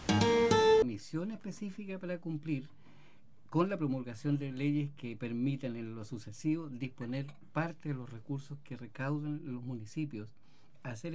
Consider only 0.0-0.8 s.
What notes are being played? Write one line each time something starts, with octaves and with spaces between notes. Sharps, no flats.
G#2
A#3
A4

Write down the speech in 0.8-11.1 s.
misión específica para cumplir con la promulgación de leyes que permitan en lo sucesivo disponer parte de los recursos que recaudan los municipios, hacer